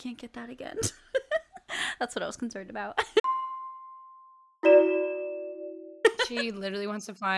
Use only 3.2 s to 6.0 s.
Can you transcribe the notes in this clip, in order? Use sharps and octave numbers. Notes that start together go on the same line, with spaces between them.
C6
E4 F#4 D5 E7